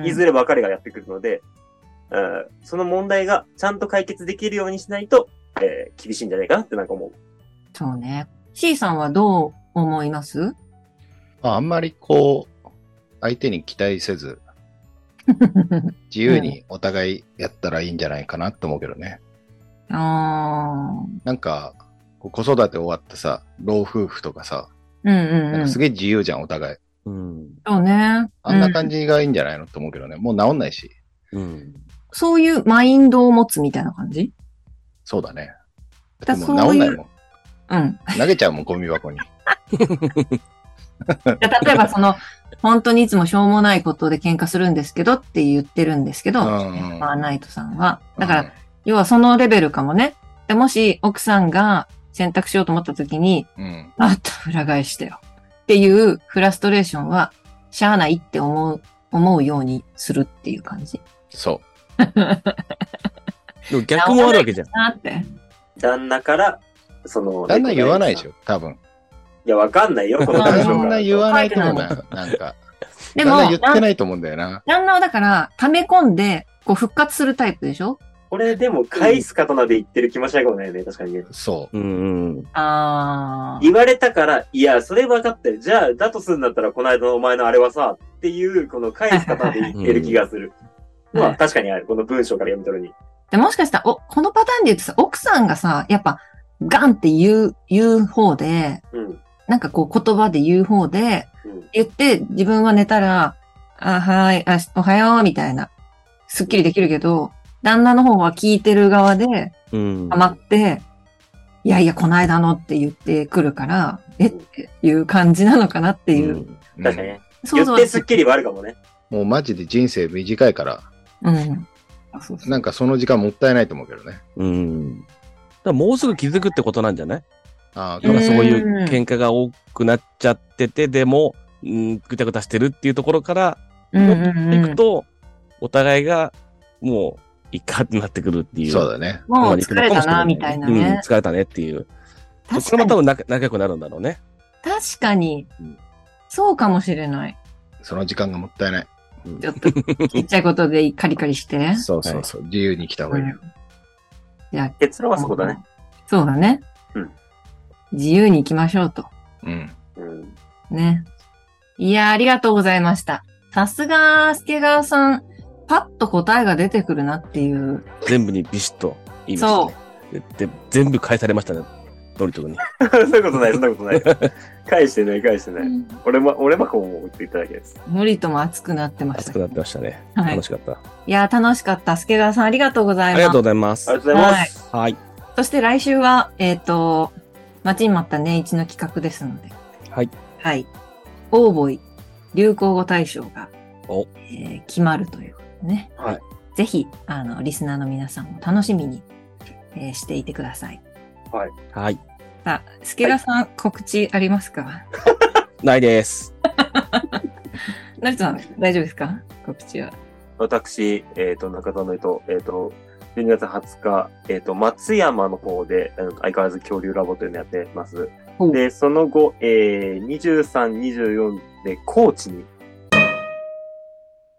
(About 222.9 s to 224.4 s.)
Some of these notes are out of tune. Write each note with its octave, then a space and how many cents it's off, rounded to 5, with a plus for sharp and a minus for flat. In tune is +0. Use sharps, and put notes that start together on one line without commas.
D#5 +5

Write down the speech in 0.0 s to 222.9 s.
いずれ別れがやってくるので、うんその問題がちゃんと解決できるようにしないと、えー厳しいんじゃないかなってなんか思う。そうね。C さんはどう思います？まあ、あんまりこう、相手に期待せず、自由にお互いやったらいいんじゃないかなと思うけどね。ああ。なんか、子育て終わったさ、老夫婦とかさ、うんうんうん。なんかすげえ自由じゃん、お互い。うん。そうね。あんな感じ。じがいいんじゃないのと思うけどね。もう治んないし。うん。そういうマインドを持つみたいな感じ？そうだね。だだってもう治んないもん。うん。投げちゃうもん、ゴミ箱に。じゃあ例えばその、本当にいつもしょうもないことで喧嘩するんですけどって言ってるんですけど、うんうんまあ、ナイトさんは。だから、要はそのレベルかもね。でもし奥さんが選択しようと思った時に、うん、うん。あっと裏返してよ。っていうフラストレーションは、しゃあないって思う、思うようにするっていう感じ。そでも逆もあるわけじゃん。なって。旦那から、その、う。だんだん言わないでしょ、多分。いや、わかんないよ、このあ対象だんだん言わないと思う書な。なんか。でも言ってないと思うんだよな。旦那はだから、溜め込んで、こう復活するタイプでしょ？これでも、返す刀で言ってる気もしないかもないね、確かにね。そうんうん。あ言われたから、いや、それ分かってる。じゃあ、だとするんだったら、この間のお前のあれはさ、っていう、この返す刀で言ってる気がする。うんまあ、確かにある。この文章から読み取るに。で、もしかしたら、お、このパターンで言うとさ、奥さんがさ、やっぱ、ガンって言う、言う方で、うん。なんかこう言葉で言う方で、うん。言って、自分は寝たら、あ、はい、あ、おはよう、みたいな、すっきりできるけど、旦那の方は聞いてる側で、うん。ハマって、いやいや、こないだのって言ってくるから、えっていう感じなのかなっていう。うんう。確かにね。想像は言ってスッキリはあるかもね。もうマジで人生短いから、うん。あそうそうなんかその時間もったいないと思うけどね。うん。だもうすぐ気づくってことなんじゃない？ああ、うんなんかそういう喧嘩が多くなっちゃってて、でも、うん、ぐたぐたしてるっていうところから、うんいくと、お互いが、もう、いいかってなってくるっていう。そうだね。もう疲れたな、みたいなうん、ね。疲れたねっていう。それも多分仲仲良くなるんだろうね。確かにうん。そうかもしれない。その時間がもったいない。ちょっと、ちっちゃいことでカリカリして。そうそうそう。自由に来た方がいいよ。じゃあ、結論はそこだね。。そうだね。うん自由に行きましょうと。うん。うん。ね。いやー、ありがとうございました。さすが、助川さん、パッと答えが出てくるなっていう。全部にビシッと言いましたね。でで全部返されましたね。ノリト君に。そんなことない、そんなことない。返してない、返してない。俺も、俺もこう思って言っただけです。ノリとも熱くなってました熱く。なってましたね。はい楽しかった。いやー、楽しかった。助川さん、ありがとうございます。ありがとうございますあ。りがとうございます。はい。そして来週は、えっ、と、待ちに待った年一の企画ですので。はい。はい。オーボイ流行語大賞が、おえー決まるということでね。はい。ぜひ、あの、リスナーの皆さんも楽しみに、えーしていてください。はい。さあ、助川さん、告知ありますか？ないです。なるさん、大丈夫ですか？告知は。私、えっ、と、中田のえと、えっ、と、12月20日、えっ、と、松山の方で、あの相変わらず恐竜ラボというのをやってます。ほう。で、その後、えー、23、24で高知に